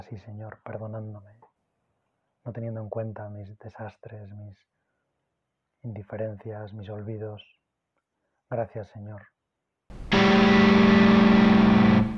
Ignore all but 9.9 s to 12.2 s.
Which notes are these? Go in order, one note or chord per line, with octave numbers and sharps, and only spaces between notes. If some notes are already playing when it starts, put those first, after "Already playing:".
A2 G3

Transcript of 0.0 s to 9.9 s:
así, Señor, perdonándome, no teniendo en cuenta mis desastres, mis indiferencias, mis olvidos. Gracias, Señor.